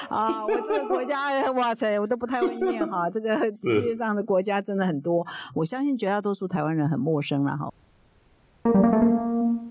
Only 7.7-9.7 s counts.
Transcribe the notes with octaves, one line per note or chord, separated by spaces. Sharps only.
A#3
G3
A#3
A3
A#3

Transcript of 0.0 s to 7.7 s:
啊，我这个国家 哇塞，我都不太会念哈。这个 世界上的国家真的很多，我相信绝大多数台湾人很陌生了哈。